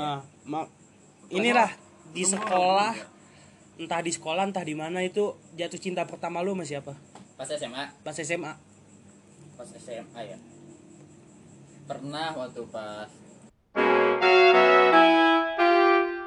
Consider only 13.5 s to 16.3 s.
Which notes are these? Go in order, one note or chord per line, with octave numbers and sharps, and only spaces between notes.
B2 G#3 A#3 C#4
F#3 F5
F#3 B3 C#4 E5
E4 G#5
F4 G4